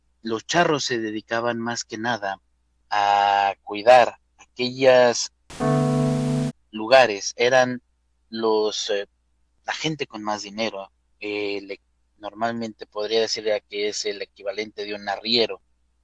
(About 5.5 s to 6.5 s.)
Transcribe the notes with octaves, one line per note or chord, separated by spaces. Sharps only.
D3 A3 B3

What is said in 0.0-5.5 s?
los charros se dedicaban más que nada a cuidar aquellos